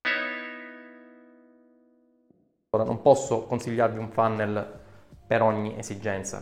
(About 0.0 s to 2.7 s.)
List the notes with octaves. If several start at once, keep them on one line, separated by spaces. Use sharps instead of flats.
B3 D#4 E4 C#5 E5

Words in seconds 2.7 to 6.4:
Ora non posso consigliarvi un funnel per ogni esigenza.